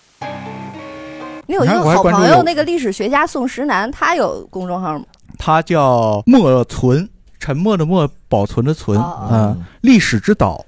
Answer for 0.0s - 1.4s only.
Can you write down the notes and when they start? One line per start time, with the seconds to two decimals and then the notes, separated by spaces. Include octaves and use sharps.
0.22 G2 C3 D4 D#4 G#5
0.46 A4
0.75 D#4 C#5
1.20 B3 C5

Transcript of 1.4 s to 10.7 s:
你有一个好朋友，那个历史学家宋石南，他有公众号吗？他叫莫存，沉默的默，保存的存啊、哦历史之岛。